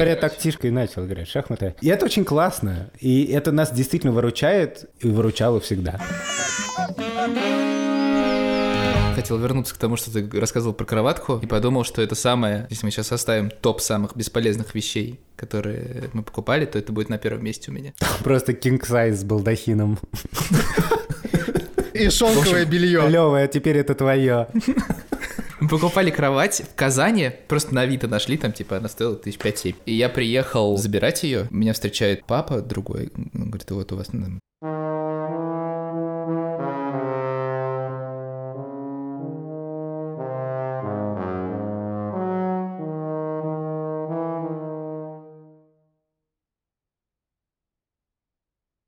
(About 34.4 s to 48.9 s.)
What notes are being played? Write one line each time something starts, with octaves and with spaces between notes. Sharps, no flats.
D#3
E3
E3
E3
C#3
C3
C3
C#3
D#3
C3
G#2
F#2
G#2
F#3
D#3
D#3
E3
D#3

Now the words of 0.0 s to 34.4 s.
говоря, так Тишка и начал играть шахматы. И это очень классно. И это нас действительно выручает и выручало всегда. Хотел вернуться к тому, что ты рассказывал про кроватку, и подумал, что это самое, если мы сейчас составим топ самых бесполезных вещей, которые мы покупали, то это будет на первом месте у меня. Просто king size с балдахином. И шелковое белье. Лева, а теперь это твое. Мы покупали кровать в Казани, просто на Авито нашли, там типа она стоила тысяч пять-семь. И я приехал забирать ее, меня встречает папа другой, он говорит, вот у вас ну,